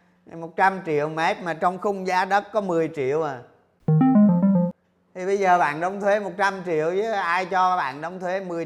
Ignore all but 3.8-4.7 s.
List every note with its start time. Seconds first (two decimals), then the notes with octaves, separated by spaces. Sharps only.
3.88 D#3
4.01 C4
4.15 G#3
4.29 F3
4.42 G3
4.55 F3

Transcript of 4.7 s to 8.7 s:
Thì bây giờ bạn đóng thuế 100 triệu với ai cho bạn đóng thuế 10